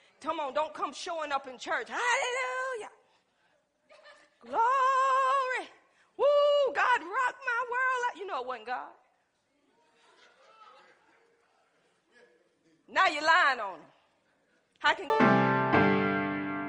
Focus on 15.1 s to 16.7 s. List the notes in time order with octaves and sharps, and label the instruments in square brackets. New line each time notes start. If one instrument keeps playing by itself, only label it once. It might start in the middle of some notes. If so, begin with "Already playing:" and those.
Already playing: [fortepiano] A4 D5
C3 E3 G3
G2 D3 G3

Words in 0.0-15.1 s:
Come on, don't come showing up in church. Hallelujah. Glory. Woo, God rocked my world. You know it wasn't God. Now you're lying on him. How can